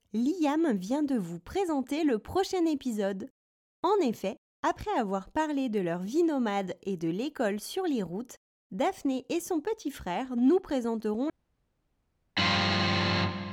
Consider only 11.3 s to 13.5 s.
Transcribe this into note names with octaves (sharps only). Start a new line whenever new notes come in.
G2 F3